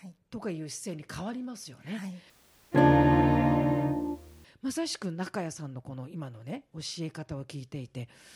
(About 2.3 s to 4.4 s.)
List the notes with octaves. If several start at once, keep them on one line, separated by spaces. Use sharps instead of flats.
D#2 C#3 F3 A#3 D4 D#4 F4 G#6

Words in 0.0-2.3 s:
とかいう姿勢に変わりますよね、はい、